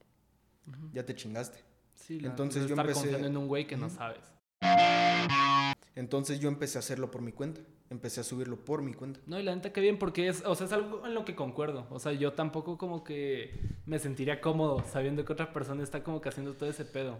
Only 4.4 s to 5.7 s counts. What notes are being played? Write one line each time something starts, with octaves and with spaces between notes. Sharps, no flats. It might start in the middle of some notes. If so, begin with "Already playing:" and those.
F#2 F5
F3 D4
C#3 C#6